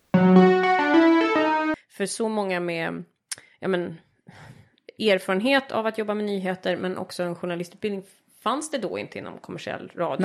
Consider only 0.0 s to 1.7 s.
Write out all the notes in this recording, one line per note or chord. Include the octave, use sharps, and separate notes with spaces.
F#3
F#4
F#4
D4
E4
A4
D#4